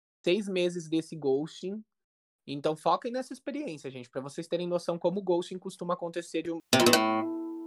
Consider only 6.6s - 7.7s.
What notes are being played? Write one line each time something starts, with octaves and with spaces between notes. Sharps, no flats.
C3
F2
E2
A2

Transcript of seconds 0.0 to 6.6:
seis meses desse ghosting. Então foquem nessa experiência, gente, para vocês terem noção como o ghosting costuma acontecer de,